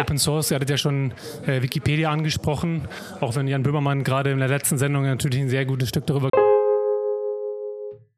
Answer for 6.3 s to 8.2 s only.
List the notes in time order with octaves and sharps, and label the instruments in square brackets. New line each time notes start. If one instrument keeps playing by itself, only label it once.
[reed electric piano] G#4 C5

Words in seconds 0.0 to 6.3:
Open Source, ihr hattet ja schon äh, Wikipedia angesprochen, auch wenn Jan Böhmermann gerade in der letzten Sendung natürlich ein sehr gutes Stück darüber